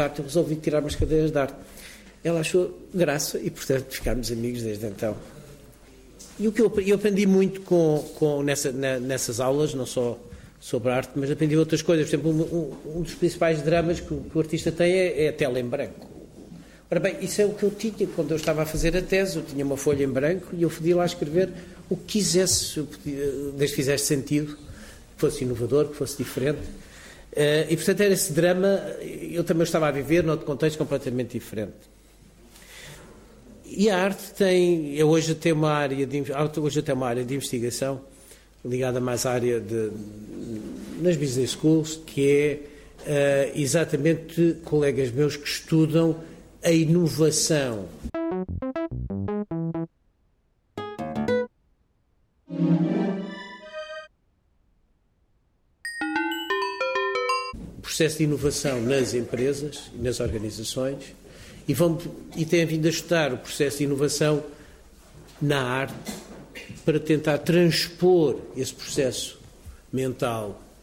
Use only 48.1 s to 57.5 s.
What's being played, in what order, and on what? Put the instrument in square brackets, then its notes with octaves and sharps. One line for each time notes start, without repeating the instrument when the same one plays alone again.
[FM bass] E4
F#3
F1
C4
E4
B1
G2
G#3
E3
E3
[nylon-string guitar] G#4
D#2
D2
B4
[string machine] E3 F3 C#4 D#4
F#3 G#3 A#3 E4 G4 D5
B5 A6
D#5 G6
[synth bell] A#6
D#4
E4
F#7
G4
B5
C5
G4
B4
C6